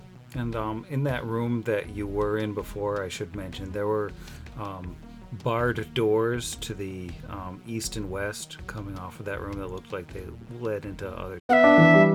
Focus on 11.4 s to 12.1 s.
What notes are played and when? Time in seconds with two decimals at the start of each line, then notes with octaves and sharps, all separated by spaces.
11.49 B3 E5 F#5
11.64 D4
11.78 E3
11.94 G3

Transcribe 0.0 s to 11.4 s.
And um, in that room that you were in before, I should mention, there were um, barred doors to the um, east and west coming off of that room that looked like they led into other